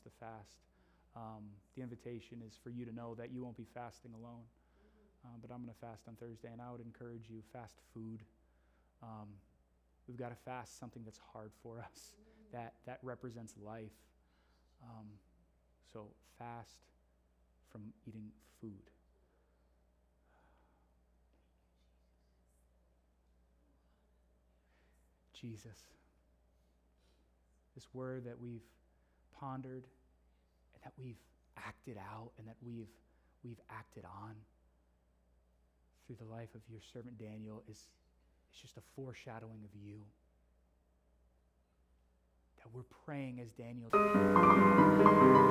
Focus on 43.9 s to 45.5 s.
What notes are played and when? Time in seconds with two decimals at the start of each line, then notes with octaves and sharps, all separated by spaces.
43.93 G#3 D#6
44.14 G2
44.36 F3 C6
44.43 D6
44.50 C6
44.57 G2
44.78 D#3 B5
44.99 G#3
45.06 C6
45.20 C3
45.35 B5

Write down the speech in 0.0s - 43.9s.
to fast um, the invitation is for you to know that you won't be fasting alone. Um, but I'm going to fast on Thursday, and I would encourage you fast food. Um, we've got to fast something that's hard for us, that, that represents life. Um, so fast from eating food. Jesus, this word that we've pondered that we've acted out and that we've, we've acted on through the life of your servant Daniel is, is just a foreshadowing of you. That we're praying as Daniel